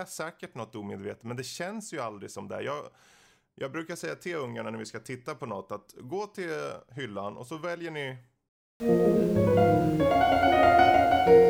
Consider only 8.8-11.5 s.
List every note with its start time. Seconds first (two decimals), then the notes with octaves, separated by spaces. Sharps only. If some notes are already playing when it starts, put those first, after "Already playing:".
Already playing: A#3 D#5
8.89 F3
9.05 G#3
9.20 F3
9.36 G#2 C#5
9.47 B4
9.53 F3 F5
9.68 D#3
9.84 D#3
10.00 C#4 C#5
10.11 F5
10.16 C#4
10.21 F#5
10.32 C#4 F5
10.43 F#5
10.48 F4 D#5
10.63 F4 F5
10.79 C#4 F#5
10.94 C#4 F5
11.10 C#4 F#5
11.26 F3 A#4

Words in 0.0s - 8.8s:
säkert något omedvetet men det känns ju aldrig som det. Jag, jag brukar säga till ungarna när vi ska titta på något att gå till hyllan och så väljer ni